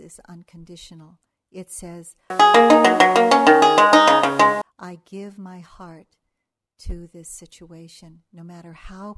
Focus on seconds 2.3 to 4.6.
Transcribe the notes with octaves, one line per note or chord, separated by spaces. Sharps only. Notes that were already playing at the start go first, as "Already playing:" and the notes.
Already playing: F#3
G#4
A#3
D#4
F#3
F#3
A#3
C#4
D#3
G#4
G#3
D#4
C#3
C#3
G#3